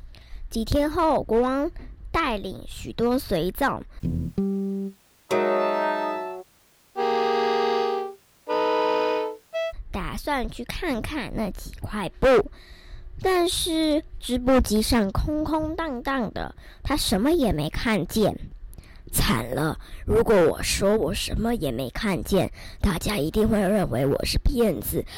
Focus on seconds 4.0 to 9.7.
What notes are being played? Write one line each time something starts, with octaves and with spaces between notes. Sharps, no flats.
F1 E2
G3
F#3 G#3 D#4 F#4 A#4 E5 A5
A#3 G4 G#4
D#4 A4 B4
E5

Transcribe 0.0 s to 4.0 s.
几天后，国王带领许多随从，